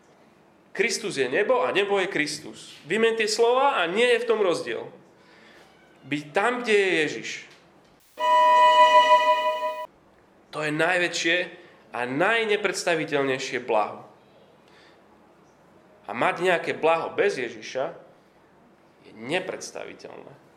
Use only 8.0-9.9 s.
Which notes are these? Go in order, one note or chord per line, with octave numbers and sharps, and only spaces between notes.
D#5 B5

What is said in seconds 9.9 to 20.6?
To je najväčšie a najnepredstaviteľnejšie blaho. Mať nejaké blaho bez Ježiša je nepredstaviteľné